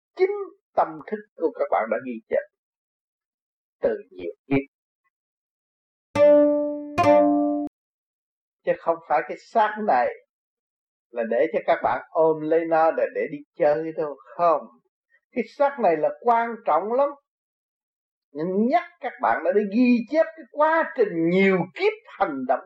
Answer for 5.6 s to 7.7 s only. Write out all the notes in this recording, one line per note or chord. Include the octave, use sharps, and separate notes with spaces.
D4
F4
D4